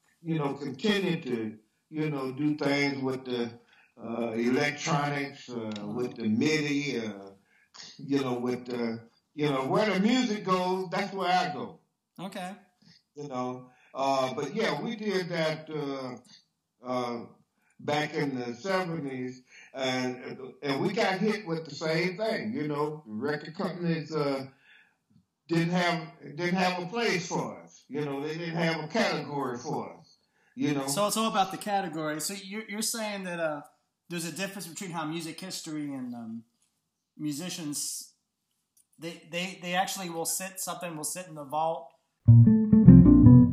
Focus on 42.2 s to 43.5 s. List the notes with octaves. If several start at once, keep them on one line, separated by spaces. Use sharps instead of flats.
A#2
A3
A3
C2 F3 F#3 C4
A#1 A#2 C4 D4
F1 B2 B3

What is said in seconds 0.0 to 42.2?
you know, continued to, you know, do things with the uh, electronics, uh, with the MIDI. Uh, you know, with the, you know, where the music goes, that's where I go, Okay. you know. Uh, but yeah, we did that, uh, uh, back in the seventies and, and we got hit with the same thing, you know, record companies, uh, didn't have, didn't have a place for us, you know, they didn't have a category for us, you know. So it's all about the category. So you're you're saying that uh, there's a difference between how music history and um, musicians they, they they actually will sit something will sit in the vault